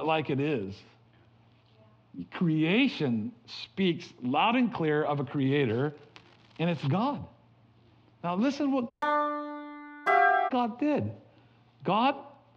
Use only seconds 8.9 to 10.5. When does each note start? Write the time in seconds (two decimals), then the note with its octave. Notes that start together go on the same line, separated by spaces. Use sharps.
9.02 D4
10.06 F#4 G4 E5 F5